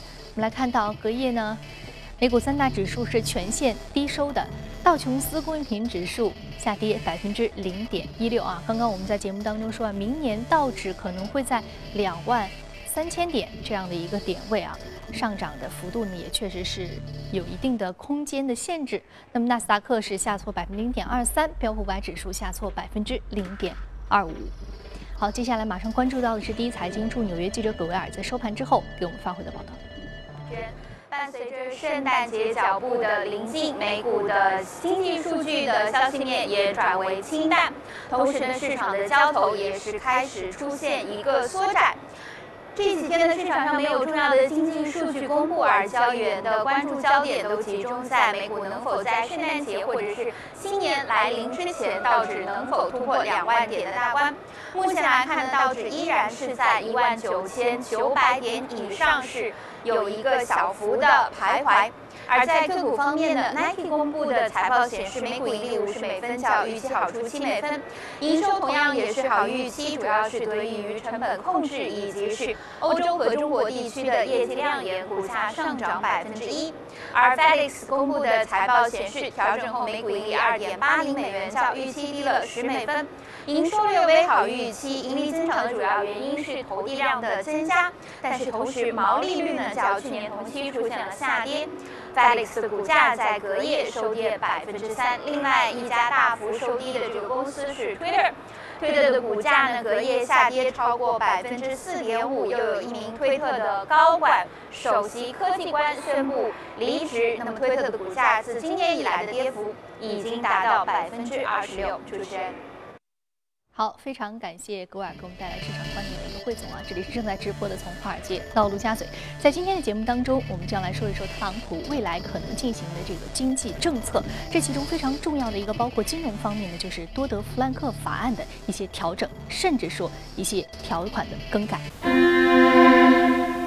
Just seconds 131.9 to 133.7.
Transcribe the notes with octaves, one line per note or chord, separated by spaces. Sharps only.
C4 F4